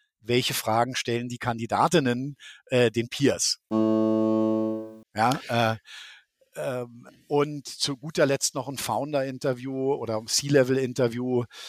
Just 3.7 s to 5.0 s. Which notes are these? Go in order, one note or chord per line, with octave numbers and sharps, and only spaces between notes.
A2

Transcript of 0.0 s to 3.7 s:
welche Fragen stellen die Kandidatinnen äh, den Peers.